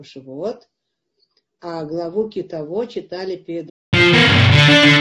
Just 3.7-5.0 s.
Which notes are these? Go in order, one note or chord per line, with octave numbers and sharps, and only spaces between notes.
F3
B3 A#4
G2 B2
D3
D4
D3